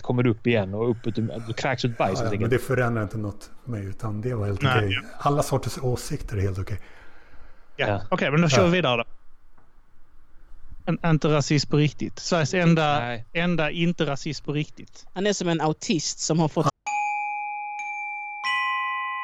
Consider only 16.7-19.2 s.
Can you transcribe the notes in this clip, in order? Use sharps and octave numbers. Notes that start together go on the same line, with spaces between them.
G#5 D7 D#7
D7
C6 B6 D#7 F#7